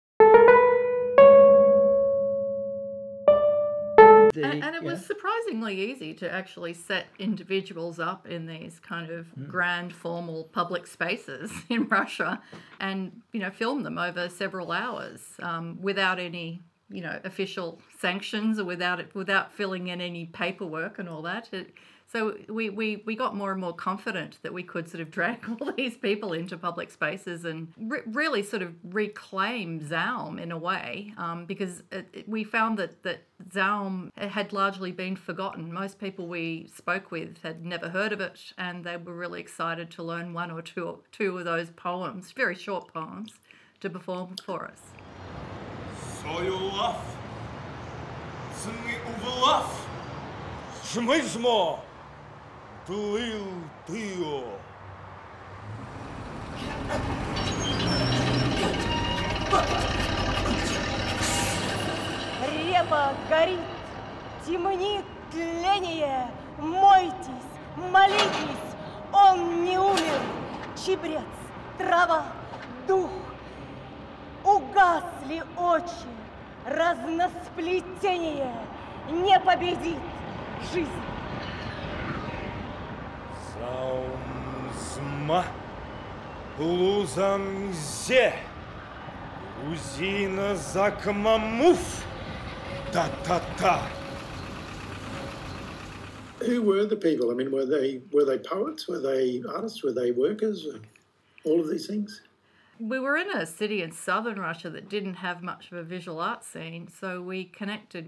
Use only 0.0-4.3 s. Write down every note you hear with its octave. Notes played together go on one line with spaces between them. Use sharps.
A4
A#4
B4
C#5
D5
A4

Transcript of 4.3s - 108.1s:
And, and it yeah. was surprisingly easy to actually set individuals up in these kind of Hmm. grand formal public spaces in Russia and you know film them over several hours um, without any you know official sanctions or without it without filling in any paperwork and all that it, so we, we, we got more and more confident that we could sort of drag all these people into public spaces and re- really sort of reclaim Zaum in a way, um, because it, it, we found that, that Zaum had largely been forgotten. Most people we spoke with had never heard of it, and they were really excited to learn one or two, two of those poems, very short poems, to perform for us. Soil love. Sing it Плыл тыо! Репа горит темнит тление, мойтесь, молитесь, он не умер. Чебрец, трава, дух, угасли очи, разносплетение не победит жизнь. Заумзма, Лузамзе, Узина Закмамуф, Та-та-та. Who were the people? I mean, were they were they poets? Were they artists? Were they workers? All of these things. We were in a city in southern Russia that didn't have much of a visual art scene, so we connected